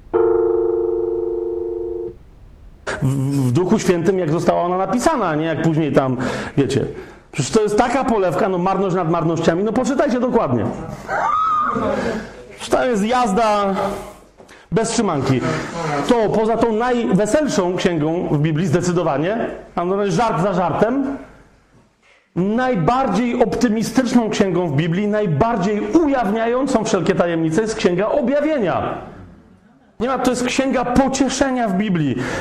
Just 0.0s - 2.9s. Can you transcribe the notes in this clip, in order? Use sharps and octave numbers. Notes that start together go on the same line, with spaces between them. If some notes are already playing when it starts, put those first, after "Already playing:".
F4 F#4 A4 A#4